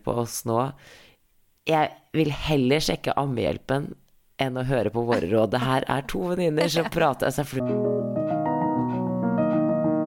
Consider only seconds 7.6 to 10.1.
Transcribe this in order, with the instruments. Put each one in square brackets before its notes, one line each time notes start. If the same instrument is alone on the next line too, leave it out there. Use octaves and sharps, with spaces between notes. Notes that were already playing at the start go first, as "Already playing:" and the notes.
Already playing: [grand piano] B2 D#5
G#3
G#3 D5
G#3
D#3 D#5
D#3 F5
B3 A#5
D#3 A#5
B2
F#3
F#3
A#3
D#3 D#5
D#3
D#3 D#5
D#3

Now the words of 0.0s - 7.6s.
på oss nå Jeg vil heller sjekke Ammehjelpen enn å høre på våre råd. Det her er to venninner som prater altså, For